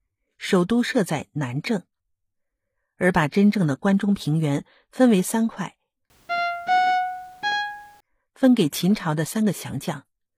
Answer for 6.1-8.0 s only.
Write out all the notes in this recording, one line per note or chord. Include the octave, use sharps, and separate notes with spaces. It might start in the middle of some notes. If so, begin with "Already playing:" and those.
F5
F#5
G#5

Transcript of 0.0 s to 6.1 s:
首都设在南郑，而把真正的关中平原分为三块，